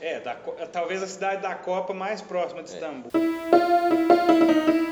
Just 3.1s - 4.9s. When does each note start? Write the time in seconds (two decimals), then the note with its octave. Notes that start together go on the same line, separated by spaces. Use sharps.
3.14 E4
3.53 F4
3.91 E4
4.10 F4
4.29 E4
4.41 E4
4.49 D#4
4.67 E4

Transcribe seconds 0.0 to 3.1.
É, da Co- talvez a cidade da Copa mais próxima de Istambul.